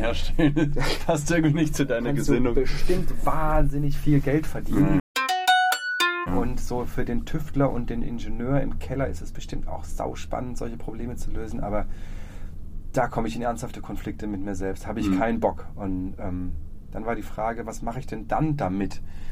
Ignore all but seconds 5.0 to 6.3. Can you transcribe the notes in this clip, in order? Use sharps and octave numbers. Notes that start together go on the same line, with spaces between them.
C4
F#4
F#5
F#6
F4